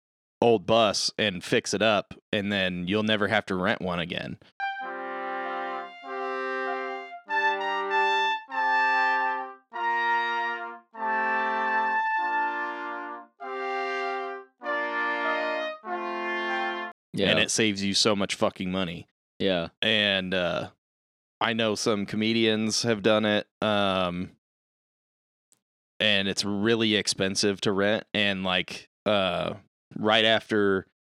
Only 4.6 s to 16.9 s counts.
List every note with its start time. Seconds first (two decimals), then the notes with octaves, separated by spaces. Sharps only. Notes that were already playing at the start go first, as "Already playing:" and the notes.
Already playing: G5
4.83 G3 C4 F4
5.44 F5
6.05 C4 G4
6.67 F5
7.27 G3 D4 G4 A5
7.58 A#5
7.89 A5
8.50 C4 G4 A5
9.72 A#3 F4 A#5
10.95 A3 C4 G4 A5
12.17 A#3 D4 F4
13.40 C4 G4 F5
14.63 A#3 D4 F4 D5
15.24 D#5
15.86 A3 C4 F4
16.46 G5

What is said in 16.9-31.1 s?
Yeah. and it saves you so much fucking money yeah. and uh I know some comedians have done it um and it's really expensive to rent and like uh right after